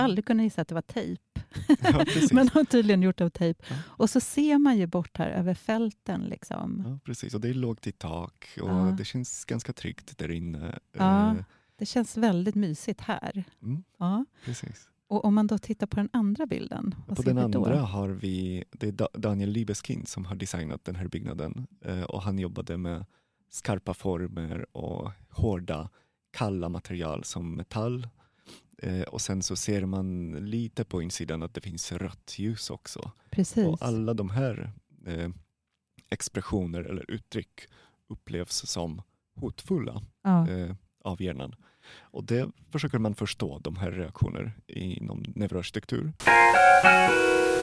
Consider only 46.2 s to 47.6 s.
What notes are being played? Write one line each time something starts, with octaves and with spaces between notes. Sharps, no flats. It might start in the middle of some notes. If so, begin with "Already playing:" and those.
F4 A#4 C5 F5 G#5
C5 C#5 F#5 G5 F6
F#3 F#4 G#5 F6
E4 F#4 A#4 B4